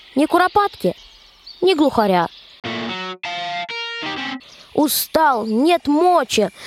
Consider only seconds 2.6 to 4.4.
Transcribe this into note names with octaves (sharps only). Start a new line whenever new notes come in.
A#2 A3
F#3
F5 A5
A#4
D#3 G4
C4 C#4